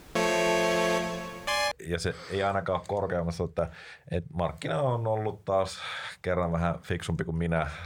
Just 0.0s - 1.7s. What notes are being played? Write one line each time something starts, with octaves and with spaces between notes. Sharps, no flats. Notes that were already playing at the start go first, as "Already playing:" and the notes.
F3 A3 C#5
D5 G#5 C6